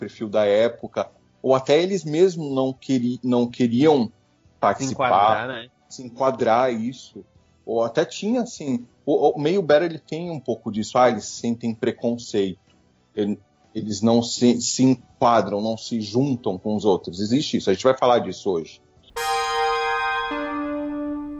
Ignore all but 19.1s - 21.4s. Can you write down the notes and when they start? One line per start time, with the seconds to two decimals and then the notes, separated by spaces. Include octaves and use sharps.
19.16 A#4 G5 C6 D#6 G#6
20.31 D4